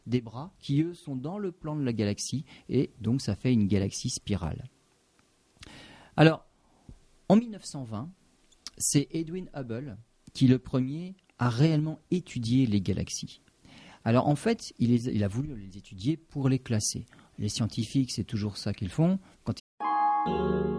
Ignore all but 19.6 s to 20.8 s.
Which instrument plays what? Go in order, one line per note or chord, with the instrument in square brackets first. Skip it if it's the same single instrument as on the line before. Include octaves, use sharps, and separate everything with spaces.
[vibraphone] D#4 C#6 [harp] G#5 C6
[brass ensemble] D#2 [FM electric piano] F#3 A#3 [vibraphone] G#4